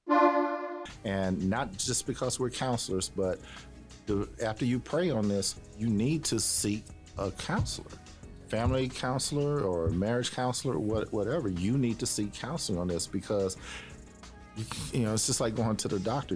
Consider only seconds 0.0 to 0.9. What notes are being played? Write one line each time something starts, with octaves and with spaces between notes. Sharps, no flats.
D4 F4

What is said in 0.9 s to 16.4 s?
and not just because we're counselors, but the, after you pray on this, you need to seek a counselor. Family counselor or marriage counselor, what, whatever, you need to seek counseling on this because you know, it's just like going to the doctor.